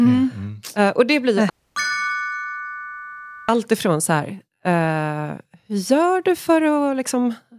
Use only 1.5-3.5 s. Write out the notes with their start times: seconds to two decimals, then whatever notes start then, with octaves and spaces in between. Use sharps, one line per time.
1.76 D6 F#6 A6 C#7